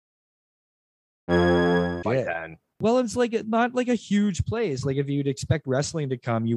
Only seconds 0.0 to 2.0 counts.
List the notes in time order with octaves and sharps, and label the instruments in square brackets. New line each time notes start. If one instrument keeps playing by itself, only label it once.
[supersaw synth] F2 G#6